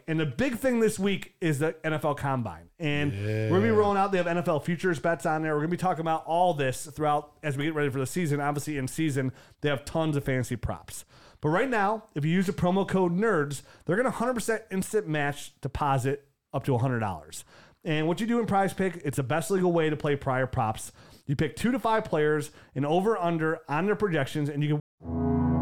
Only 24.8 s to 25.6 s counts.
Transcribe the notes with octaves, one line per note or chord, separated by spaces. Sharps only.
E2 C#3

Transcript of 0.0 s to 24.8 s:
And the big thing this week is the NFL Combine. And we're going to be rolling out, they have NFL futures bets on there. We're going to be talking about all this throughout as we get ready for the season. Obviously, in season, they have tons of fancy props. But right now, if you use the promo code NERDS, they're going to 100% instant match deposit up to $100. And what you do in Prize Pick, it's the best legal way to play prior props. You pick two to five players and over under on their projections, and you can